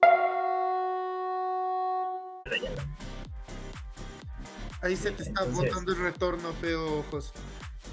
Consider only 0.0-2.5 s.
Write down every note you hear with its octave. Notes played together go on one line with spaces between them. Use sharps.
F#4 F5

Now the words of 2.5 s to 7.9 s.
de verdad. Ahí se te está Entonces- botando el retorno, feo ojos.